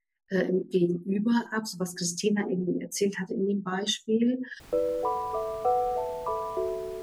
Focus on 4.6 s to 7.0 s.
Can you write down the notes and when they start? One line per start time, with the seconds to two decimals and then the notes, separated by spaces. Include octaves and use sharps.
4.72 E4 B4 D5
5.03 A4 F#5 B5 D6
5.33 A4 E5 D6
5.65 B4 F#5 D6
5.95 B4 E5 A5
6.26 A4 E5 B5 D6
6.57 F#4 A4 E5